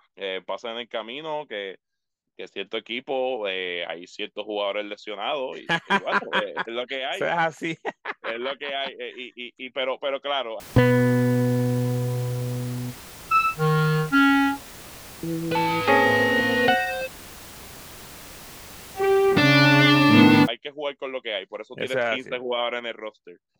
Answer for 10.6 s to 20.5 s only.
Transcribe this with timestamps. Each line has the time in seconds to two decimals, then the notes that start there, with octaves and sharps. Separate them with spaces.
10.76 B2 B3
13.31 E6
13.58 D#3
14.12 C#4
15.23 E3
15.52 B4 A5
15.88 A#3 C4 C#4 G#4 A#6
16.68 C5 F#5
18.98 G4
19.38 C#3 D4
20.11 A2 D#3 B3